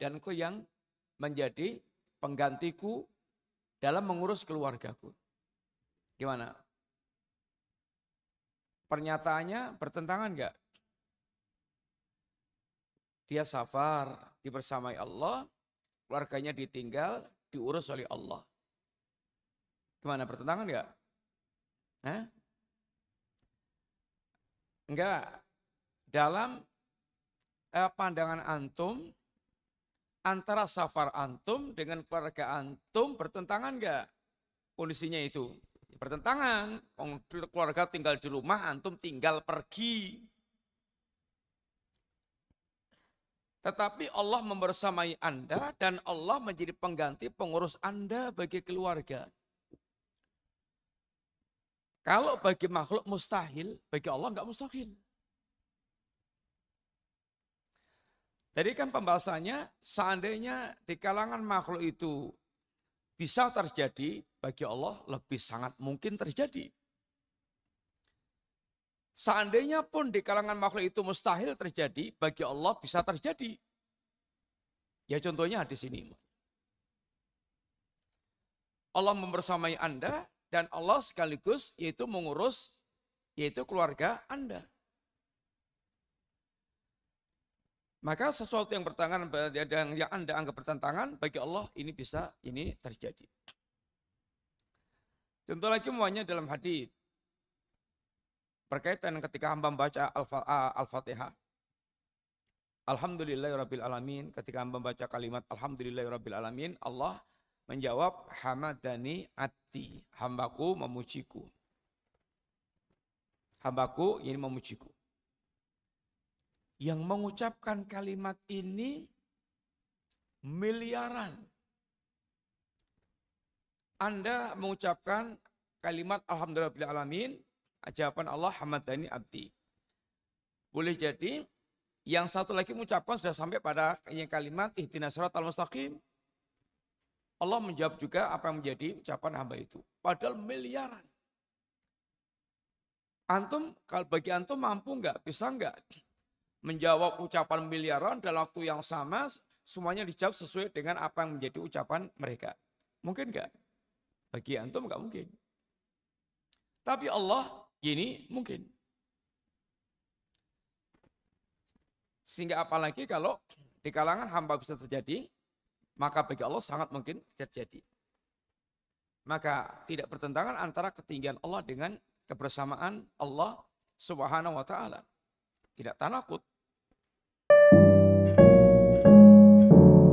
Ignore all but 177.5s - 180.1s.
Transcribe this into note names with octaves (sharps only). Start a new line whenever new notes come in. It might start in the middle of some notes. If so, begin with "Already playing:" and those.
Already playing: D5
G2 E3 G3
B1 A#2 F3 C#5
G#2 F3 G#3 C#5
F2 D3 F#3 A3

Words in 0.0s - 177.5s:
Dan engkau yang menjadi penggantiku dalam mengurus keluargaku. Gimana? Pernyataannya bertentangan enggak? Dia safar, dibersamai Allah, keluarganya ditinggal, diurus oleh Allah. Gimana pertentangan enggak? Hah? Enggak. Dalam eh, pandangan antum, antara safar antum dengan keluarga antum bertentangan enggak? Kondisinya itu. Bertentangan. Keluarga tinggal di rumah, antum tinggal pergi. Tetapi Allah membersamai Anda dan Allah menjadi pengganti pengurus Anda bagi keluarga. Kalau bagi makhluk mustahil, bagi Allah enggak mustahil. Tadi kan pembahasannya, seandainya di kalangan makhluk itu bisa terjadi, bagi Allah lebih sangat mungkin terjadi. Seandainya pun di kalangan makhluk itu mustahil terjadi, bagi Allah bisa terjadi. Ya contohnya di sini. Allah membersamai Anda dan Allah sekaligus yaitu mengurus yaitu keluarga Anda. Maka sesuatu yang bertentangan yang Anda anggap bertentangan bagi Allah ini bisa ini terjadi. Contoh lagi semuanya dalam hadis berkaitan ketika hamba membaca Al-Fatihah. Alhamdulillahirabbil alamin ketika hamba membaca kalimat alhamdulillahirabbil alamin Allah menjawab hamadani ati hambaku memujiku. Hambaku ini memujiku. Yang mengucapkan kalimat ini miliaran. Anda mengucapkan kalimat Alhamdulillah alamin, jawaban Allah hamadani abdi. Boleh jadi yang satu lagi mengucapkan sudah sampai pada kalimat ihdinas al mustaqim. Allah menjawab juga apa yang menjadi ucapan hamba itu. Padahal miliaran. Antum, kalau bagi antum mampu nggak? Bisa nggak? Menjawab ucapan miliaran dalam waktu yang sama, semuanya dijawab sesuai dengan apa yang menjadi ucapan mereka. Mungkin enggak? Bagi antum enggak mungkin. Tapi Allah ini mungkin. Sehingga apalagi kalau di kalangan hamba bisa terjadi, maka bagi Allah sangat mungkin terjadi. Maka tidak bertentangan antara ketinggian Allah dengan kebersamaan Allah Subhanahu wa taala. Tidak tanakut.